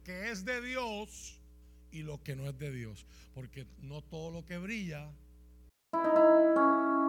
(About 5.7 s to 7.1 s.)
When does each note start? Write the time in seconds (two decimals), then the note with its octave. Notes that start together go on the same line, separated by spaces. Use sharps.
5.93 E4
6.04 D#4
6.16 E4
6.56 C#4